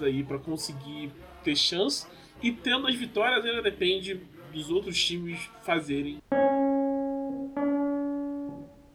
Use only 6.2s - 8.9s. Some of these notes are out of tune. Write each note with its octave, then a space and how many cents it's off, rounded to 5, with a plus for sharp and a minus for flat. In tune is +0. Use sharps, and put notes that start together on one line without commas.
C#4 -20
C#4 +45